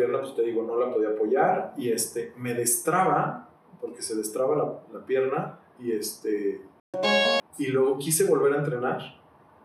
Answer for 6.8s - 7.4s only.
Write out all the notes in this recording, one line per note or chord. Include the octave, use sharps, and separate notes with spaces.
F#3
G#3 C#5
A#3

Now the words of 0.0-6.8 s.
pierna pues te digo no la podía apoyar y este me destraba porque se destraba la, la pierna y este